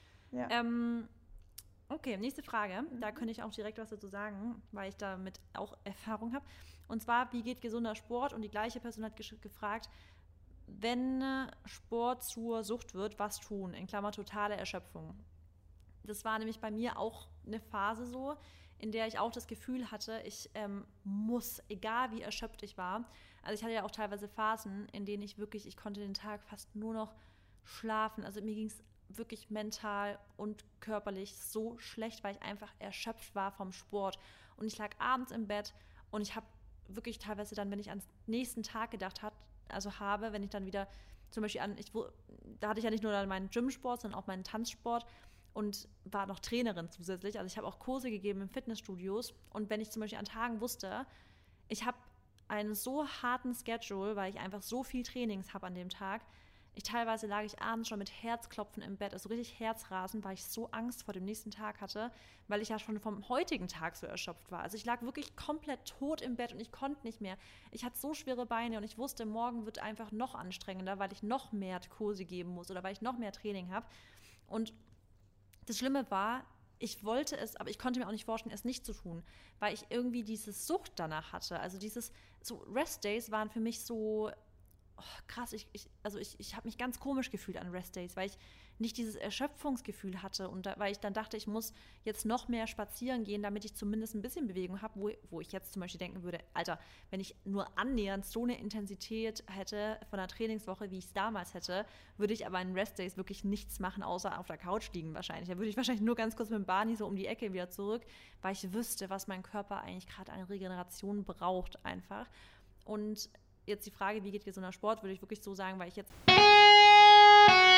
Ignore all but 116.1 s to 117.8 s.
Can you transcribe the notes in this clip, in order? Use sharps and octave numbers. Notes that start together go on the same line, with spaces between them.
F#4
G#4
F#4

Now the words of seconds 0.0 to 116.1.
Ja. Ähm, okay, nächste Frage. Mhm. Da könnte ich auch direkt was dazu sagen, weil ich damit auch Erfahrung habe. Und zwar, wie geht gesunder Sport? Und die gleiche Person hat gefragt, wenn Sport zur Sucht wird, was tun? In Klammer totale Erschöpfung. Das war nämlich bei mir auch eine Phase so, in der ich auch das Gefühl hatte, ich ähm, muss, egal wie erschöpft ich war. Also ich hatte ja auch teilweise Phasen, in denen ich wirklich, ich konnte den Tag fast nur noch schlafen. Also mir ging es wirklich mental und körperlich so schlecht, weil ich einfach erschöpft war vom Sport. Und ich lag abends im Bett und ich habe wirklich teilweise dann, wenn ich ans nächsten Tag gedacht habe, also habe, wenn ich dann wieder zum Beispiel an, ich, da hatte ich ja nicht nur meinen Gymsport, sondern auch meinen Tanzsport und war noch Trainerin zusätzlich. Also ich habe auch Kurse gegeben in Fitnessstudios und wenn ich zum Beispiel an Tagen wusste, ich habe einen so harten Schedule, weil ich einfach so viel Trainings habe an dem Tag, ich teilweise lag ich abends schon mit Herzklopfen im Bett, also richtig Herzrasen, weil ich so Angst vor dem nächsten Tag hatte, weil ich ja schon vom heutigen Tag so erschöpft war. Also ich lag wirklich komplett tot im Bett und ich konnte nicht mehr. Ich hatte so schwere Beine und ich wusste, morgen wird einfach noch anstrengender, weil ich noch mehr Kurse geben muss oder weil ich noch mehr Training habe. Und das Schlimme war, ich wollte es, aber ich konnte mir auch nicht vorstellen, es nicht zu tun, weil ich irgendwie diese Sucht danach hatte. Also dieses, so Rest Days waren für mich so oh, krass, ich, ich, also ich, ich habe mich ganz komisch gefühlt an Rest Days, weil ich nicht dieses Erschöpfungsgefühl hatte und da, weil ich dann dachte, ich muss jetzt noch mehr spazieren gehen, damit ich zumindest ein bisschen Bewegung habe, wo, wo ich jetzt zum Beispiel denken würde, Alter, wenn ich nur annähernd so eine Intensität hätte von der Trainingswoche, wie ich es damals hätte, würde ich aber in Rest Days wirklich nichts machen, außer auf der Couch liegen wahrscheinlich. Da würde ich wahrscheinlich nur ganz kurz mit dem Barney so um die Ecke wieder zurück, weil ich wüsste, was mein Körper eigentlich gerade an Regeneration braucht einfach. Und jetzt die Frage, wie geht gesunder Sport, würde ich wirklich so sagen, weil ich jetzt